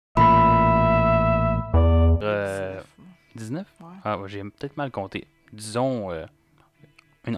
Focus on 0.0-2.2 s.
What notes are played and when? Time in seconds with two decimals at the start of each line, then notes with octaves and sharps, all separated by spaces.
0.17 A1 A#2 E5 B5
1.74 E2 D5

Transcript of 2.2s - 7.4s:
euh, le 19 Ouais. Ah ouais, j'ai peut-être mal compté. Disons euh, une,